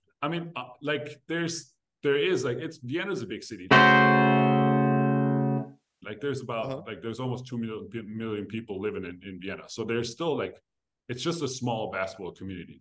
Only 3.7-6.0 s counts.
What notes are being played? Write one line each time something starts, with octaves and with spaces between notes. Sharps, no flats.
C#3 A3 F#4 C5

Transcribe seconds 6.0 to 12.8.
Like, there's about uh-huh. like, there's almost two million million people living in in Vienna. So there's still like, it's just a small basketball community.